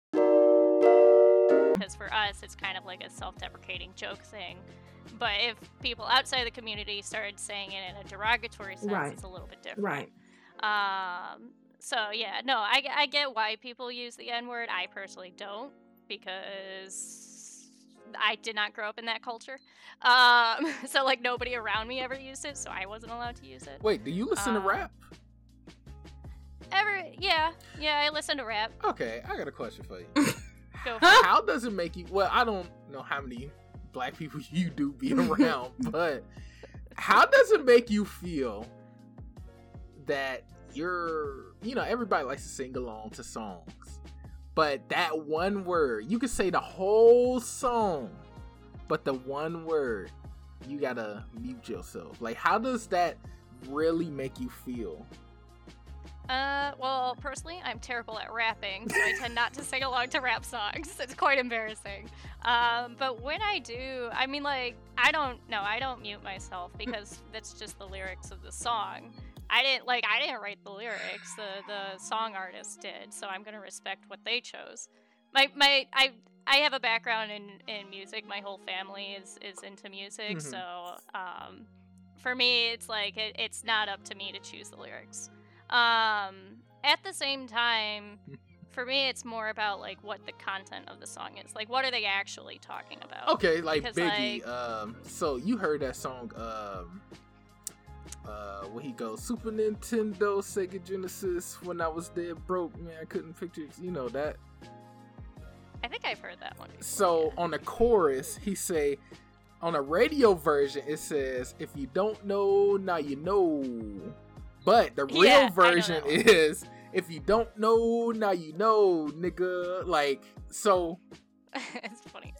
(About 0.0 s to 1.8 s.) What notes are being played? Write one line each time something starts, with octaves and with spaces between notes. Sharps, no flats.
D#4 F#4 A#4 D5
F#4 A#4 D5 F5
C#4 E4 G4 A#4 D#5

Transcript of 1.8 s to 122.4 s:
because for us, it's kind of like a self deprecating joke thing. But if people outside the community started saying it in a derogatory sense, Right. it's a little bit different. Right. Um, so, yeah, no, I, I get why people use the N word. I personally don't because I did not grow up in that culture. Um, so, like, nobody around me ever used it, so I wasn't allowed to use it. Wait, do you listen to Uh, rap? Ever, yeah, yeah, I listen to rap. Okay, I got a question for you. Go for how does it make you? Well, I don't know how many black people you do be around, but how does it make you feel that you're, you know, everybody likes to sing along to songs, but that one word, you could say the whole song, but the one word, you gotta mute yourself. Like, how does that really make you feel? Uh, well, personally, I'm terrible at rapping, so I tend not to sing along to rap songs. It's quite embarrassing. Um, but when I do, I mean, like, I don't, no, I don't mute myself because that's just the lyrics of the song. I didn't, like, I didn't write the lyrics, the, the song artist did, so I'm gonna respect what they chose. My, my, I, I have a background in, in music. My whole family is, is into music, Mhm. so, um, for me, it's like, it, it's not up to me to choose the lyrics. Um, at the same time, for me, it's more about like what the content of the song is. Like, what are they actually talking about? Okay, like Because, Biggie. like- um, so you heard that song? Um, uh, where he goes Super Nintendo, Sega Genesis. When I was dead broke, man, I couldn't picture. You know that. I think I've heard that one. Before, So yeah. on the chorus, he say, on a radio version, it says, "If you don't know, now you know." But the real Yeah, version is, "If you don't know, now you know, nigga." Like so, it's funny.